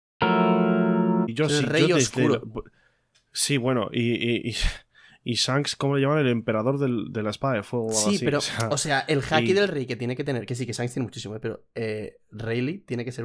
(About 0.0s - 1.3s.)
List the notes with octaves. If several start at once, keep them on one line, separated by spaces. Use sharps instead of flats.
F3 F#3 A3 E4 A#4